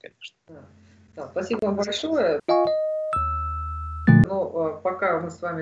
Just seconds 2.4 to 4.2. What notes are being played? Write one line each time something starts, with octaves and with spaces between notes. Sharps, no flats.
F4 D#5 F5 G#5 C#6
D#5
D#2 E6
A#2 D3 F3 A3 A6